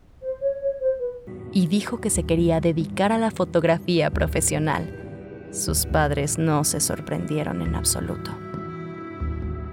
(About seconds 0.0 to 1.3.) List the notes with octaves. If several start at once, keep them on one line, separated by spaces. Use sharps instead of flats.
C5
C#5
C#5
C5
B4